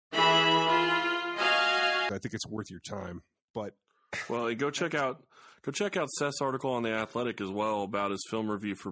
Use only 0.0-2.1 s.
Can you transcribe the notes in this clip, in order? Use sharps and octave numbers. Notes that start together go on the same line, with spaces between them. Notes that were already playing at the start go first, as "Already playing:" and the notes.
E3 G#4 E5 B5
F4
F#4 D#5 F5 G#5